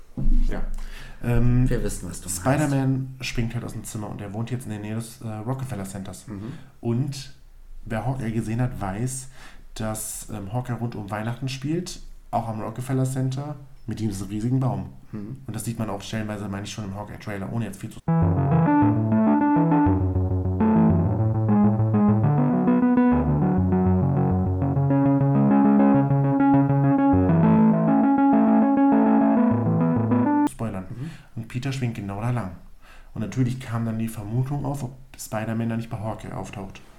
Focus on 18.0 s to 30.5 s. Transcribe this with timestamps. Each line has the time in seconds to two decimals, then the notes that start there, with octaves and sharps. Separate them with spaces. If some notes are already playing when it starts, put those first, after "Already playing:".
18.08 E3
18.22 F#2
18.37 C#3
18.51 E3
18.67 D4
18.82 A2
18.96 A2
19.12 A3
19.27 D4
19.41 D4
19.56 E3
19.71 D4
19.86 F#2
20.00 F#2
20.15 F#2
20.31 F#2
20.45 F#2
20.60 A3
20.75 E3
20.90 F#2
21.05 A2
21.19 A2
21.34 A2
21.48 G#3
21.64 A2
21.79 A2
21.94 G#3
22.08 A2
22.23 D3
22.38 B3
22.53 F#3
22.67 B3
22.82 B3
22.97 B3
23.12 D2
23.27 D3
23.42 F#3
23.58 F#2
23.72 F#3
23.86 F#2
24.02 C#3
24.16 F#3
24.31 F#2
24.46 F#2
24.62 C#3
24.76 C#3
24.90 C#4
25.06 C#3
25.21 C#3
25.35 G#3
25.51 C#4
25.64 G#3
25.79 C#4
25.94 C#3
26.10 C#3
26.24 C#4
26.40 C#4
26.54 C#3
26.69 C#3
26.84 C#4
26.98 C#4
27.13 F#2
27.29 E3
27.43 A3
27.58 E3
27.73 A3
27.88 C#4
28.03 C#4
28.18 C#4
28.33 A3
28.47 C#4
28.62 C#4
28.77 C#4
28.92 A3
29.06 C#4
29.21 A3
29.37 B3
29.51 A2
29.66 E3
29.80 B3
29.96 A2
30.11 B3
30.26 D4